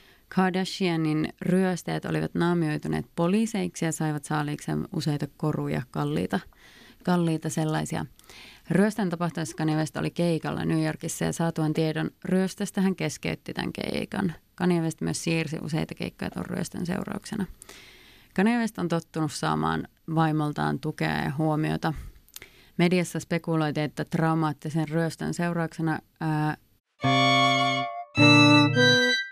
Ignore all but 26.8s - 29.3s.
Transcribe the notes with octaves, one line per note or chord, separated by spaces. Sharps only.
C3 D5 F5 C#6
A#2 D3 A#3 D4 E6 B6
B3 G6 B6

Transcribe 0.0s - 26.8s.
Kardashianin ryöstäjät olivat naamioituneet poliiseiksi ja saivat saaliikseen useita koruja, kalliita, kalliita sellaisia. Ryöstön tapahtuessa Kanye West oli keikalla New Yorkissa ja saatuan tiedon ryöstöstä hän keskeytti tämän keikan. Kanye West myös siirsi useita keikkoja tuon ryöstön seurauksena. Kanye West on tottunut saamaan vaimoltaan tukea ja huomiota. Mediassa spekuloitiin, että traumaattisen ryöstön seurauksena ää,